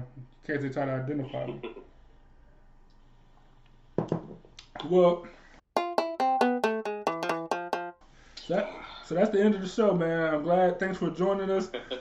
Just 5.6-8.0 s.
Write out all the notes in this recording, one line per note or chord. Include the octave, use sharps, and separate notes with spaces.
F4
E4
C4
B3
A3
G#3
E3
F3
E3
F3
F3